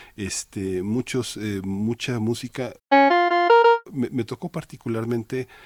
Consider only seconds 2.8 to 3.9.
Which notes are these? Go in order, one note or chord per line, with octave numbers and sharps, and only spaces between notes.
C#4
F4
F4
A#4
A#4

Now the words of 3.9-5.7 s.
me tocó particularmente